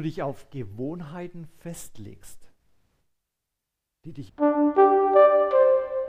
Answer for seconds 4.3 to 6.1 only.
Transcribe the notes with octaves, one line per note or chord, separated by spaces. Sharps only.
D4
G4
D5
C5